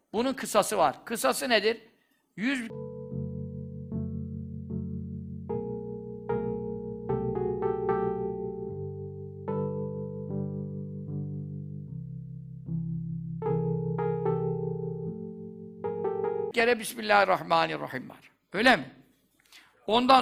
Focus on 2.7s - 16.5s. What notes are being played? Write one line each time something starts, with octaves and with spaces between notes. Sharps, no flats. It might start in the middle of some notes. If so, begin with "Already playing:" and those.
Already playing: F2 C#3 F#3 A3 A4 B4
F2 C#3 F#3 A3
F2 C#3 F#3 A3
F2 C#3 F#3 A3
C2 B2 F#3 A3 G#4 A#4
C2 B2 F#3 A3 G#4 A#4
C2 B2 F#3 A3 G4 A4
F#4 G#4
G4 A4
C2 B2 F#3 A3 G4 A4
G2 D3 G3
G2 D3 G3 A4 B4
G2 D3 G3
G2 D3 G3
C2 C3 E3
C2 C3 E3
A4
C2 C3 E3 G#4 A#4
G#4 A#4
C2 C3 E3 G4 A4
G#2 F3 A3
G#2 F3 A3 G#4 A#4
G4 A4
G#4 A#4